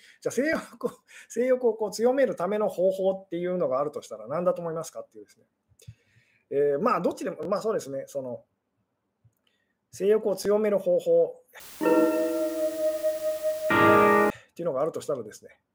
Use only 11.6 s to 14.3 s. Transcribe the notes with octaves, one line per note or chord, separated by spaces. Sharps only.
D#4 E4 B4 D#5
G#3 D4 E4 A#4